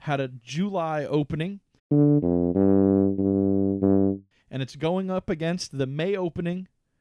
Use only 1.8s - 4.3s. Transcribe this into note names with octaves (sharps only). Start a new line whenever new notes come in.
D3
F2
G2
G2
G2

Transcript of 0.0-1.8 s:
Had a July opening,